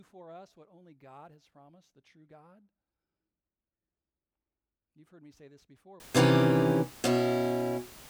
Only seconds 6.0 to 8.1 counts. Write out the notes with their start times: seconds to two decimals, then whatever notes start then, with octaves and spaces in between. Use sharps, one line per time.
6.14 C3 D#3 E3 C#4 G4
7.04 B2 C#4 E4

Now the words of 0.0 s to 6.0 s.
for us what only God has promised, the true God. You've heard me say this before.